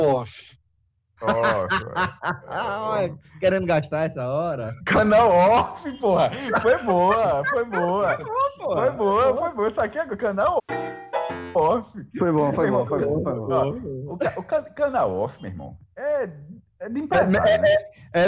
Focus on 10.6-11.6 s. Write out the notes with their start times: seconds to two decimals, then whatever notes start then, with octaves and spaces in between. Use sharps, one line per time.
10.69 B1 E4 A#4 G5 A#6
10.86 G5
11.13 B4 C#5 D#5 E5 G#5 A5
11.29 F2